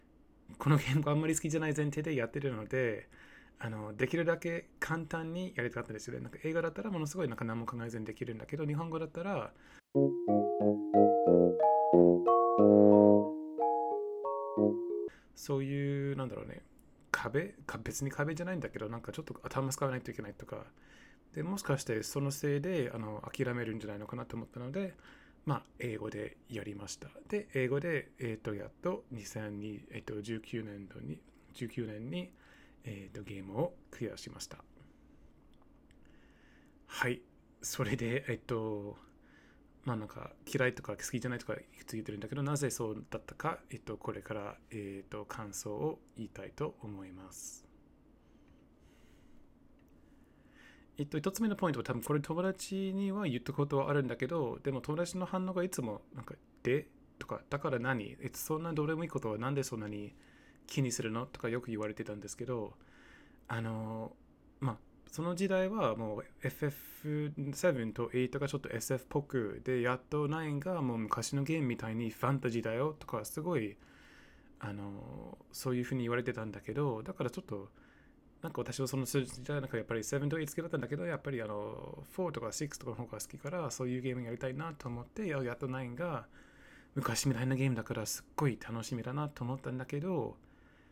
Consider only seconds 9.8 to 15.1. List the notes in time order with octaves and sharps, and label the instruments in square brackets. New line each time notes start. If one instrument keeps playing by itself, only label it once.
[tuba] C#3 [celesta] F4
[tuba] G#2 [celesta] G#4 F5
[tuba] G#2 [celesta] D#4
[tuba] G#2 [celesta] A#4 F5
[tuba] F2 [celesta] A#4
[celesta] D#5 G#5
[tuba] F2 [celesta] F4
[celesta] A#4 F5 C#6
[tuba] G#2 [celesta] A#4
[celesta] D#5 A#5
D#4
A#4 F5 G#5
G#4
C#5 A#5 C#6
[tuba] G#2 [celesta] F4
[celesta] G#4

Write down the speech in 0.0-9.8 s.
う、このゲームがあんまり好きじゃない前提でやってるので、あのできるだけ簡単にやりたかったですよね。なんか映画だったらものすごいなんか何も考えずにできるんだけど、日本語だったら